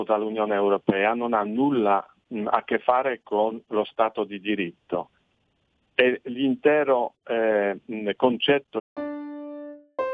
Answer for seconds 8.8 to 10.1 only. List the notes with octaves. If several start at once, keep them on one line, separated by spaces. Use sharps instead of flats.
D4 D5
C5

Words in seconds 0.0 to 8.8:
dall'Unione Europea non ha nulla a che fare con lo Stato di diritto e l'intero eh, concetto